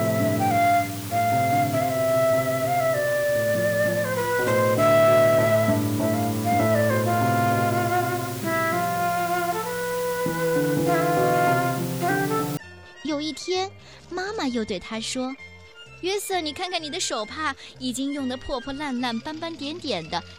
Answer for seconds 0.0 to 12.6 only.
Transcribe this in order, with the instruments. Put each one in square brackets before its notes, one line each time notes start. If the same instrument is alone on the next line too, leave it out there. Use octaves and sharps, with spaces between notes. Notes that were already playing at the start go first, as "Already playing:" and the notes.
Already playing: [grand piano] A2 C3 F3 [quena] E5
[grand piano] G2
[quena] G5
F5
[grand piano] A2 [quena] F5
[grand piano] C3
D3
[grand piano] C3 [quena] E5
[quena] F5
[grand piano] B2 [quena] E5
[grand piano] C3
C3
[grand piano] C3 [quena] F5
[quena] E5
[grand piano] B2 [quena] D5
[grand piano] B2
A2
F3
F3
[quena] C5
B4
[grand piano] B2
[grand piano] A2 [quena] C5
[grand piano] D3 [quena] E5
[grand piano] B2
A2
G2
[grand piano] A2 [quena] E5
[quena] F5
F5
[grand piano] G2
[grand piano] A2 [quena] E5
[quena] D5
[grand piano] B2 [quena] C5
[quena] F4
[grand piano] C3
B2
B2
C3
[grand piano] G3 [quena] E4
[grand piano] F3 [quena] F4
[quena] A4
B4
[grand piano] E3
D3
E3
[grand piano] D3 [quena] F4
[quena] E4
F4
[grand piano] B2
C3
F3
[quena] F4
[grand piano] D3 [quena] G4
[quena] A4
[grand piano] D3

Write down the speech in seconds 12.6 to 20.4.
有一天，妈妈又对他说：“约瑟，你看看你的手帕已经用得破破烂烂、斑斑点点的，